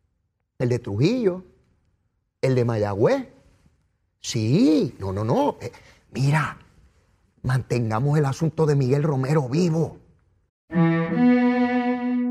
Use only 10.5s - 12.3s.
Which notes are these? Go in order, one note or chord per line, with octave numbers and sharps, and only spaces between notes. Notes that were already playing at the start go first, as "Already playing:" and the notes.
E3
B3